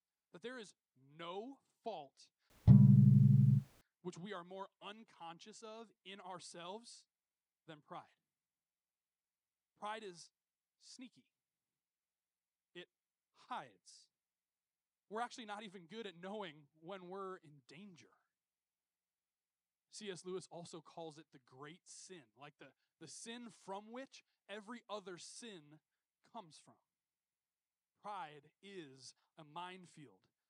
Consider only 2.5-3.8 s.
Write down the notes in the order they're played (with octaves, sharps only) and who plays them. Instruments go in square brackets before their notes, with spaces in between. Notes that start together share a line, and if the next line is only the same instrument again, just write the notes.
[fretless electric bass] A#2 C#3 G3 G#3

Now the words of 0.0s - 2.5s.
that there is no fault